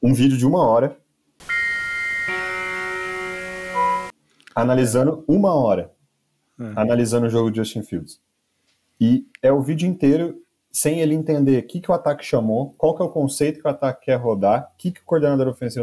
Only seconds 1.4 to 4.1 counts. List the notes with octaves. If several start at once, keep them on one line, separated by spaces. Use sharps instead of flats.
F6 A#6 C7
F#3 D7
B4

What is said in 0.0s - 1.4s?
Um vídeo de uma hora,